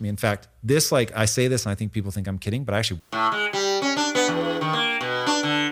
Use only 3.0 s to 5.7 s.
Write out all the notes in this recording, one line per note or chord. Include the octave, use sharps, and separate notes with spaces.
A2
G#3
G3
C#4
D4
B3
E2
D#3
A#3
B2
D4
D3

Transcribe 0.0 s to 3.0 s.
me. In fact, this, like, I say this and I think people think I'm kidding, but I actually